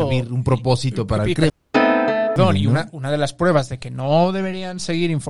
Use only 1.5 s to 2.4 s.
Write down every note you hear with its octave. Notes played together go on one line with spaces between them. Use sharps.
A3 B3 C4 D#4
A3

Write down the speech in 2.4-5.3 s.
perdón, y una, una de las pruebas de que no deberían seguir...